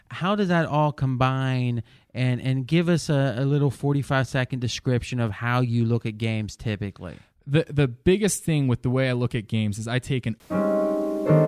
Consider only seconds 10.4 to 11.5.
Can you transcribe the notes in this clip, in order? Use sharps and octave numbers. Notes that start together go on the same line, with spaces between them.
G3 G#3 C4 C#4 D#4
D#3 B3 D4 A4 C5 C#5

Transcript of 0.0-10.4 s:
How does that all combine and and give us a, a little 45 second description of how you look at games typically? The the biggest thing with the way I look at games is I take an